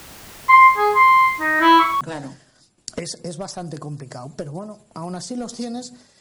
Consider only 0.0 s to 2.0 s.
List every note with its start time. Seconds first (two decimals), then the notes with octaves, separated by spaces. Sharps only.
0.49 C6
0.77 G#4
0.95 C6
1.40 D#4
1.61 E4
1.79 C#6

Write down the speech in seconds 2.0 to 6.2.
Claro es, es bastante complicado. Pero bueno, aún así los tienes